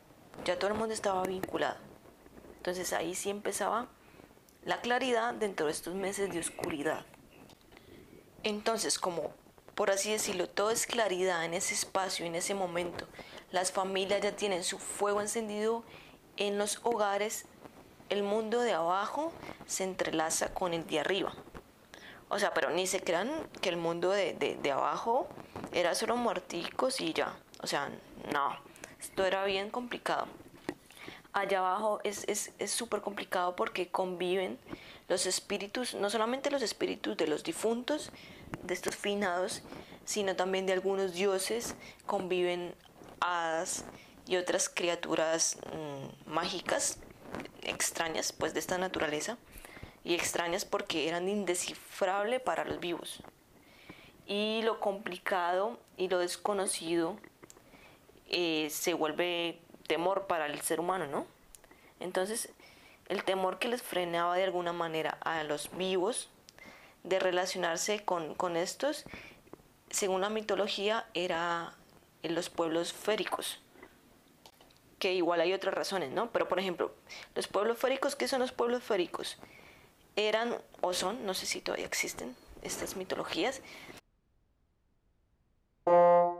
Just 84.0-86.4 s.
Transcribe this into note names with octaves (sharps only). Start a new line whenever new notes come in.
F3